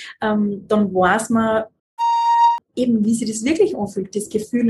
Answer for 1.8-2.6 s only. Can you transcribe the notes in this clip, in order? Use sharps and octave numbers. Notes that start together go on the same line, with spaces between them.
A#5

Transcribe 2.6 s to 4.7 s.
eben, wie sich das wirklich anfühlt, das Gefühl.